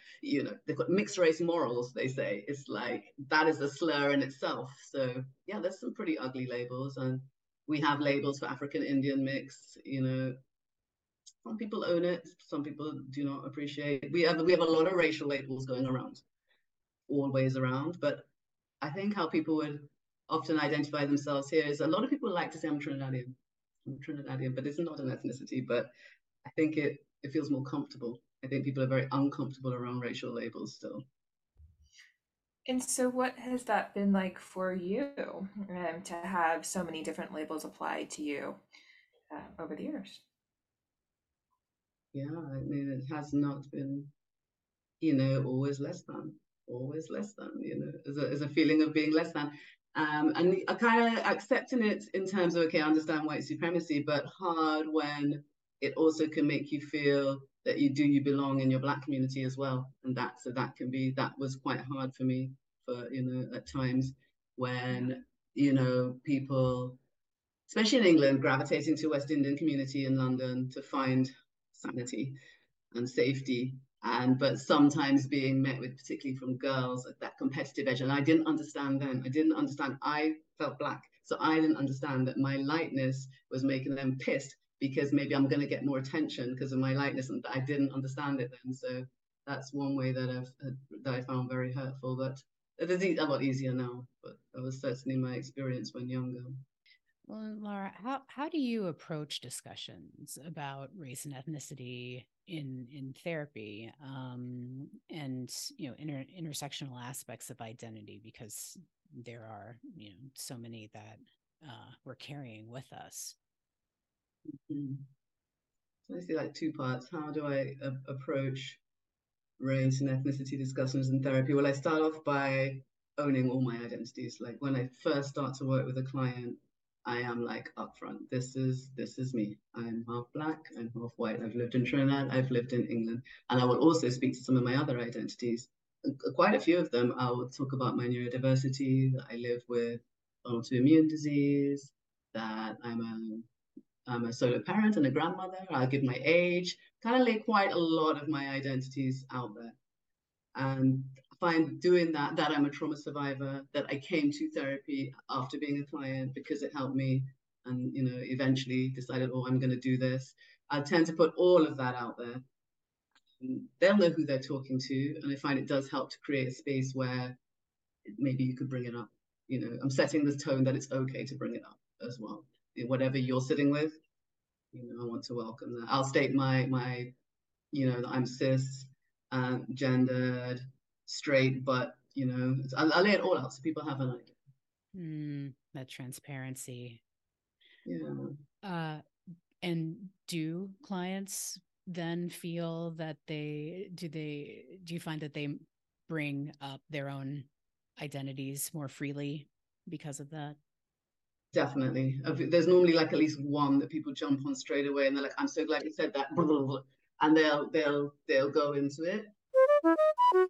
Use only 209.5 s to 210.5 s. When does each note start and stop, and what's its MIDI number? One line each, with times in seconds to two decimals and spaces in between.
209.54 209.65 72
209.68 209.78 74
209.84 209.96 64
209.97 210.10 75
210.18 210.30 83
210.33 210.42 66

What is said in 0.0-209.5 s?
You know, they've got mixed race morals, they say. It's like that is a slur in itself. So yeah, there's some pretty ugly labels. And we have labels for African Indian mix, you know. Some people own it, some people do not appreciate. We have we have a lot of racial labels going around, all ways around. But I think how people would often identify themselves here is a lot of people like to say I'm Trinidadian. I'm Trinidadian, but it's not an ethnicity. But I think it it feels more comfortable. I think people are very uncomfortable around racial labels still. And so, what has that been like for you um, to have so many different labels applied to you uh, over the years? Yeah, I mean, it has not been, you know, always less than, always less than, you know, as a, as a feeling of being less than. Um, and I kind of accepting it in terms of, okay, I understand white supremacy, but hard when it also can make you feel that you do you belong in your black community as well. And that so that can be that was quite hard for me for you know at times when you know people especially in england gravitating to west indian community in london to find sanity and safety and but sometimes being met with particularly from girls at that competitive edge and i didn't understand then i didn't understand i felt black so i didn't understand that my lightness was making them pissed because maybe I'm going to get more attention because of my lightness, and I didn't understand it then. So that's one way that I've uh, that I found very hurtful. But it is a lot easier now. But that was certainly my experience when younger. Well, Lara, how how do you approach discussions about race and ethnicity in in therapy, um, and you know inter, intersectional aspects of identity? Because there are you know so many that uh, we're carrying with us. Mm-hmm. So I see like two parts. How do I approach race and ethnicity discussions in therapy? Well, I start off by owning all my identities. Like when I first start to work with a client, I am like upfront. This is this is me. I'm half black. I'm half white. I've lived in Trinidad. I've lived in England, and I will also speak to some of my other identities. Uh, quite a few of them. I will talk about my neurodiversity. That I live with autoimmune disease. That I'm a I'm a solo parent and a grandmother. I'll give my age, kind of lay quite a lot of my identities out there. And find doing that, that I'm a trauma survivor, that I came to therapy after being a client because it helped me and, you know, eventually decided, oh, I'm going to do this. I tend to put all of that out there. They'll know who they're talking to. And I find it does help to create a space where maybe you could bring it up. You know, I'm setting the tone that it's okay to bring it up as well whatever you're sitting with. You know, I want to welcome that. I'll state my my, you know, that I'm cis, uh, gendered, straight, but you know, I'll, I'll, lay it all out so people have an idea. Mm, that transparency. Yeah. Uh, and do clients then feel that they do they do you find that they bring up their own identities more freely because of that? Definitely. There's normally like at least one that people jump on straight away, and they're like, "I'm so glad you said that," and they'll they'll they'll go into it.